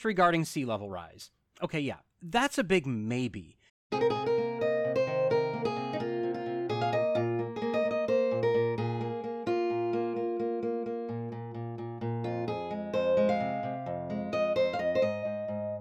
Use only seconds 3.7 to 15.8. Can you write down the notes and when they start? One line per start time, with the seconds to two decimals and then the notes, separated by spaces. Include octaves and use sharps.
3.92 C3 G#4
4.01 A#4
4.10 G#4
4.15 C3
4.26 A#4
4.38 A#3
4.61 C3 D#5
4.84 C3
4.96 C5
5.07 D#3
5.30 C3 A#4
5.53 A#3
5.65 G#4
5.76 C3
5.93 D#4
6.00 A#3 F4
6.23 C3
6.34 F4
6.46 C3
6.69 A#2 G#4
6.81 F5
6.92 A#3 D#5
7.15 A#2 F4
7.39 A#3
7.56 G#4
7.62 A#3
7.74 D#5
7.85 A#3
7.91 D#5
8.08 A#3 C5
8.31 A#2
8.43 A#4
8.54 A#2
8.78 A#2 G#4
9.01 A#3
9.24 A#3
9.46 A#3 F4
9.70 A#2
9.93 A#3
10.16 A#3
10.40 A#3
10.63 A#3
10.86 A#3
11.09 A#2
11.32 A#2
11.54 A#2
11.78 A#2
12.01 A#2
12.24 F2 F4
12.48 F2 G#4
12.71 G#3
12.94 F2 C5
13.17 G#3
13.29 F5
13.40 C3
13.63 C3
13.86 F2
14.10 G#3
14.32 F2 D#5
14.56 F2 C5
14.73 F5
14.79 F2 D#5
14.95 C5
15.02 G#2 D#5
15.25 G#2
15.48 G#2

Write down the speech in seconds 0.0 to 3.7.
regarding sea level rise. Okay, yeah, that's a big maybe.